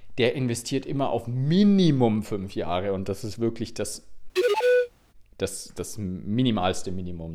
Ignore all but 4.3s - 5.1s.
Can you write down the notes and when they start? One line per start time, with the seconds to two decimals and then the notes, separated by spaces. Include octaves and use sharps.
4.36 F#4
4.43 B4
4.49 G#4
4.55 A5
4.62 B4